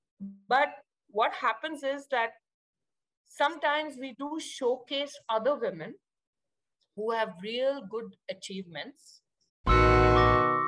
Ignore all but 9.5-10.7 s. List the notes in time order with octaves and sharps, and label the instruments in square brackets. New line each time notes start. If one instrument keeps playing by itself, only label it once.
[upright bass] A1 [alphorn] B2 [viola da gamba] D#3 F#4 [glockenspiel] C6 E6 C#7
[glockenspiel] C#6 D6 A#6